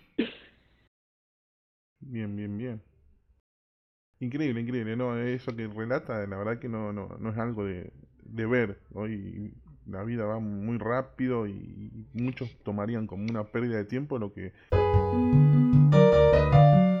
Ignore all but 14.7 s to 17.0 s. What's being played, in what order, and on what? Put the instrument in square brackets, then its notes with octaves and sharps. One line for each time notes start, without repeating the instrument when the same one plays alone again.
[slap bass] F#2 [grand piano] G#4 B4
[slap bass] F#2
B3
D3
B3
D3
[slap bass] F#3 [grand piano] A#4 D5
[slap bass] D2 [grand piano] A#4 D5
[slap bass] D2 [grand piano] B4 D#5
[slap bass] D3 [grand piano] D5 F5
[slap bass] F#3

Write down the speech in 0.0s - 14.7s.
bien, bien, bien. Increíble, increíble, no, eso que relata, la verdad que no, no, no es algo de, de ver, hoy la vida va muy rápido y muchos tomarían como una pérdida de tiempo lo que